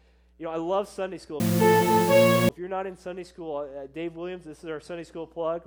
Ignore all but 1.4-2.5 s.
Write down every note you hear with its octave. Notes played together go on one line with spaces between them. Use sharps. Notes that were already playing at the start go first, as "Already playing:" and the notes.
Already playing: A2 F3
A4
A#2 F3 C#5